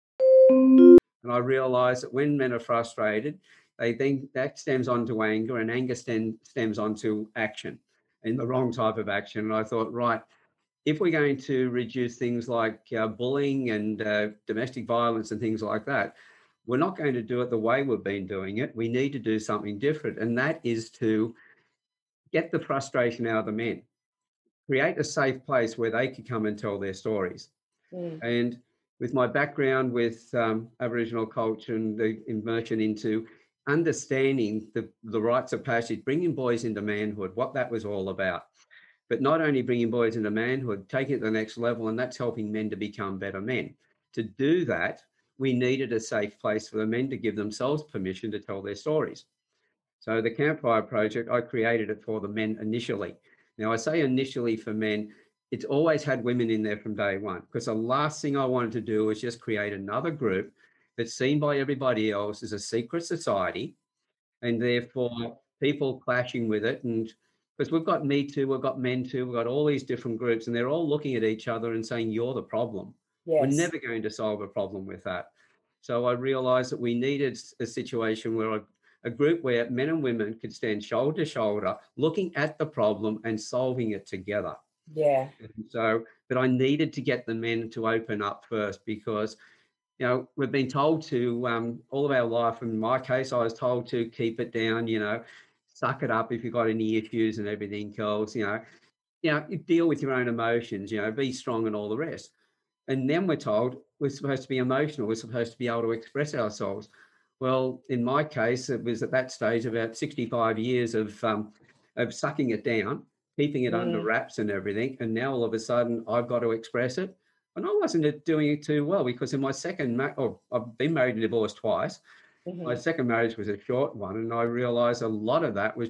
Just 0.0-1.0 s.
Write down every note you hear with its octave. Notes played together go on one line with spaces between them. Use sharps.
C5
C4
F4